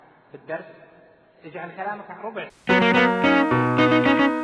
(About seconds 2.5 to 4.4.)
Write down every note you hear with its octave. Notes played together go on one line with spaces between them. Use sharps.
F#3 B3
A#3
A#3 B3
C#4 D#4
B2
B3 D#4
D#4
C#4 D#4
C#4